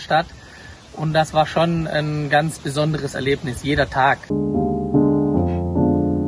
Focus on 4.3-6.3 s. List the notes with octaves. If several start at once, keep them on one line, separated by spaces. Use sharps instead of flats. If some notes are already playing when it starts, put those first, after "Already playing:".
Already playing: D#2 D3 G#3
D#2
D3 G#3
F2
D3 F3 G#3 D4